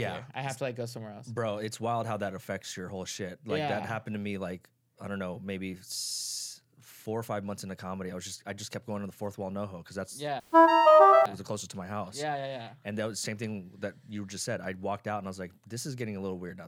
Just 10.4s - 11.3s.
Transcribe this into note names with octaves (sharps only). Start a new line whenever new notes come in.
E4
A#5
D#5
G4
E5